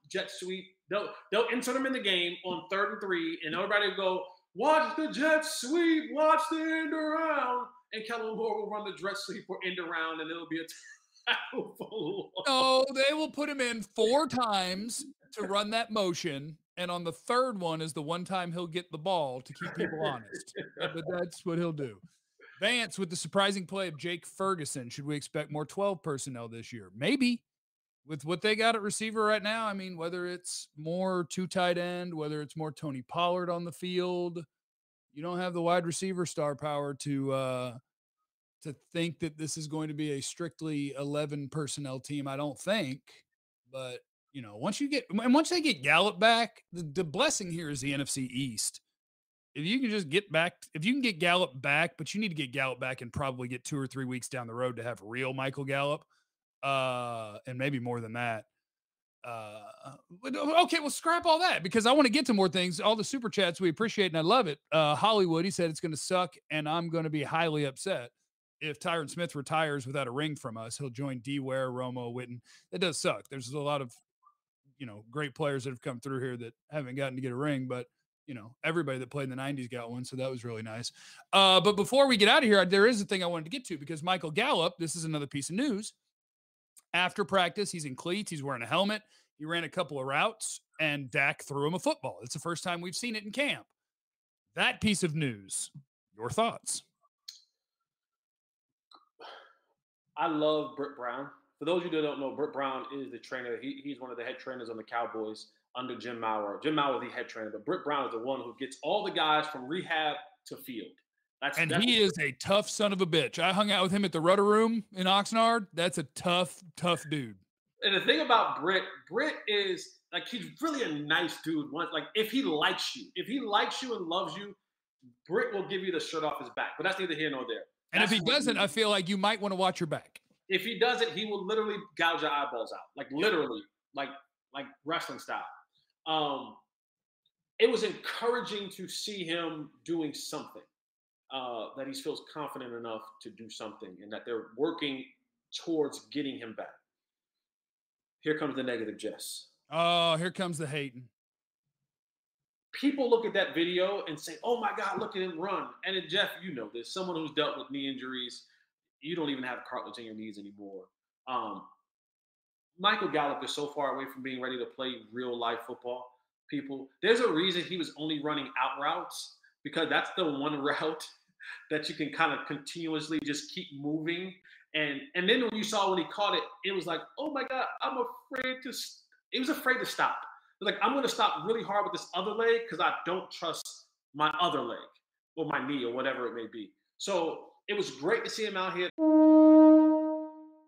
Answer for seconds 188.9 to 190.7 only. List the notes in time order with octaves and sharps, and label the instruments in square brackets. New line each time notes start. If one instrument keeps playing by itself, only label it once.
[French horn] D#4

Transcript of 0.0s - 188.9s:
jet sweep. They'll they'll insert them in the game on third and three, and everybody will go watch the jet sweep, watch the end around, and Kellen Moore will run the jet sweep or end around, and it'll be a. Tackle. No, they will put him in four times to run that motion. And on the third one is the one time he'll get the ball to keep people honest. But that's what he'll do. Vance with the surprising play of Jake Ferguson. Should we expect more 12 personnel this year? Maybe. With what they got at receiver right now, I mean, whether it's more two tight end, whether it's more Tony Pollard on the field, you don't have the wide receiver star power to uh to think that this is going to be a strictly 11 personnel team. I don't think, but you know, once you get and once they get Gallup back, the, the blessing here is the NFC East. If you can just get back, if you can get Gallup back, but you need to get Gallup back and probably get two or three weeks down the road to have real Michael Gallup, uh, and maybe more than that. Uh, okay, well, scrap all that because I want to get to more things. All the super chats we appreciate and I love it. Uh, Hollywood, he said it's going to suck, and I'm going to be highly upset if Tyron Smith retires without a ring from us. He'll join D Ware, Romo, Witten. That does suck. There's a lot of you know great players that have come through here that haven't gotten to get a ring, but you know everybody that played in the 90s got one so that was really nice. Uh, but before we get out of here there is a thing i wanted to get to because michael gallup this is another piece of news. After practice he's in cleats he's wearing a helmet he ran a couple of routes and Dak threw him a football. It's the first time we've seen it in camp. That piece of news your thoughts? I love Britt Brown. For those of you that don't know, Britt Brown is the trainer. He, he's one of the head trainers on the Cowboys under Jim Maurer. Jim Maurer is the head trainer, but Britt Brown is the one who gets all the guys from rehab to field. That's, and that's, he is a tough son of a bitch. I hung out with him at the Rudder Room in Oxnard. That's a tough, tough dude. And the thing about Britt, Britt is like he's really a nice dude. Once like if he likes you, if he likes you and loves you, Britt will give you the shirt off his back. But that's neither here nor there. And if he doesn't, I feel like you might want to watch your back. If he doesn't, he will literally gouge your eyeballs out, like literally, like like wrestling style. Um, it was encouraging to see him doing something. Uh, that he feels confident enough to do something, and that they're working towards getting him back. Here comes the negative, Jess. Oh, here comes the hating people look at that video and say, "Oh my God, look at him run!" And then, Jeff, you know this. Someone who's dealt with knee injuries, you don't even have cartilage in your knees anymore. Um, Michael Gallup is so far away from being ready to play real life football. People, there's a reason he was only running out routes because that's the one route that you can kind of continuously just keep moving. And and then when you saw when he caught it, it was like, oh my God, I'm afraid to. He was afraid to stop like, I'm going to stop really hard with this other leg because I don't trust my other leg or my knee or whatever it may be. So it was great to see him out here.